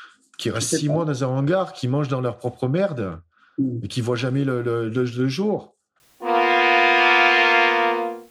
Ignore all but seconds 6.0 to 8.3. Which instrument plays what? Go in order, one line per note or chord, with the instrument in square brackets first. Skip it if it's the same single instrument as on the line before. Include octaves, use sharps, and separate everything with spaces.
[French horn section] A#3 B3 F4